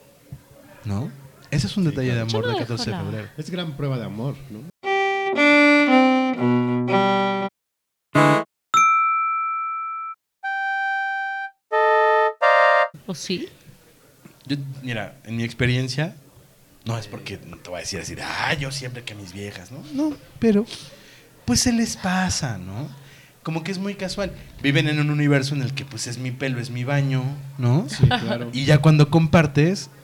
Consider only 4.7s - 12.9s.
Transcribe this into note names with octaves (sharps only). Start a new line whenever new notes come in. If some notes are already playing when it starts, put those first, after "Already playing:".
G4
D4
C4
B2
G3
D3 E3 G#3 A3
E6 D7
G5
A4 D#5
C5 D5 D#5 F5 A#5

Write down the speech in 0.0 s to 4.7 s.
¿No? Ese es un detalle de amor no de 14 de febrero. Es gran prueba de amor, ¿no?